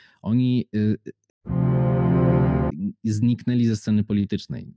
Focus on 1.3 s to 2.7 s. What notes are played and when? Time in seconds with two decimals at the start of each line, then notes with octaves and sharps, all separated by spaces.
1.47 D2 C3 F3